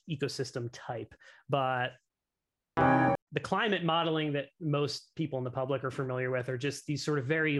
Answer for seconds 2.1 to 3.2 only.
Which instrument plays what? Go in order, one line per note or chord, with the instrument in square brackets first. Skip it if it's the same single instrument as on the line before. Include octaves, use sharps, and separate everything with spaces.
[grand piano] C3 G4 B4 [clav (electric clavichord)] D#3 E3 [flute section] C#5 G5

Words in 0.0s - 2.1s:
ecosystem type, but